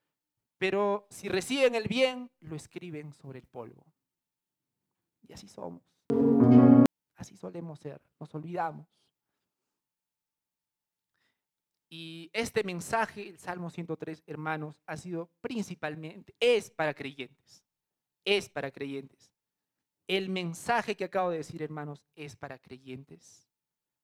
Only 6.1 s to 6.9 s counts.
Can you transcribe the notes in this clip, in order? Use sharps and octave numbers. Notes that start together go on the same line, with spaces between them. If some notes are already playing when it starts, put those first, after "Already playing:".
Already playing: C#3 A#3
A#3
B2
C#4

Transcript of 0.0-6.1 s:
Pero si reciben el bien, lo escriben sobre el polvo. Y así somos,